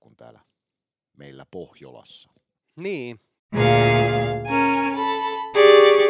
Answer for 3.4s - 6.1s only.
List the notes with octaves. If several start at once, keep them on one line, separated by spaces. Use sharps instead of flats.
D2 A#2 G#4 F5
C#4 A#4 G#5
A4 B5
G4 G#4 D5 C#6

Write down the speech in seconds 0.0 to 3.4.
kuin täällä meillä Pohjolassa. Niin,